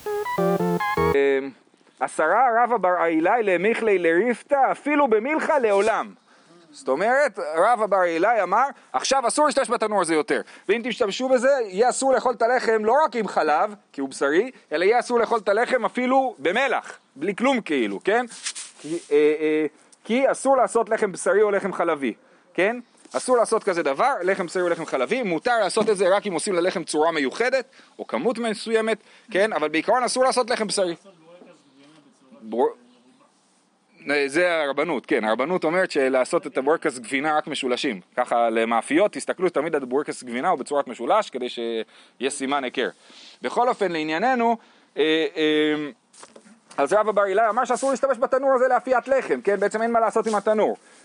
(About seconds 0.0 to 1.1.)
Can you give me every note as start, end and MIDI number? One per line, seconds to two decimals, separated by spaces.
0.06 0.23 68
0.25 0.36 83
0.38 0.56 53
0.38 0.56 67
0.38 0.56 74
0.60 0.77 53
0.60 0.77 69
0.80 0.94 80
0.80 0.94 84
0.97 1.12 40
0.97 1.12 68
0.97 1.12 70
0.97 1.12 85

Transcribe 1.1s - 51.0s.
עשרה רבא בר אילאי למיכלי לריפתא אפילו במלחה לעולם. זאת אומרת, רבא בר אילאי אמר, עכשיו אסור להשתמש בתנור הזה יותר. ואם תשתמשו בזה, יהיה אסור לאכול את הלחם לא רק עם חלב, כי הוא בשרי, אלא יהיה אסור לאכול את הלחם אפילו במלח, בלי כלום כאילו, כן? כי, אה, אה, כי אסור לעשות לחם בשרי או לחם חלבי, כן? אסור לעשות כזה דבר, לחם בשרי או לחם חלבי, מותר לעשות את זה רק אם עושים ללחם צורה מיוחדת, או כמות מסוימת, כן? אבל בעיקרון אסור לעשות לחם בשרי. בור... זה הרבנות, כן, הרבנות אומרת שלעשות את הבורקס גבינה רק משולשים. ככה למאפיות, תסתכלו תמיד על בורקס גבינה הוא בצורת משולש כדי שיהיה סימן היכר. בכל אופן, לענייננו, אה, אה, אז רבא בר אילאי אמר שאסור להשתמש בתנור הזה לאפיית לחם, כן? בעצם אין מה לעשות עם התנור.